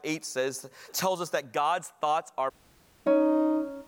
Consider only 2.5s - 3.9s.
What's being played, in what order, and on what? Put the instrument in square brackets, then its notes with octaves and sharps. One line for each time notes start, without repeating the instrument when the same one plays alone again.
[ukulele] C#4 [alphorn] D#4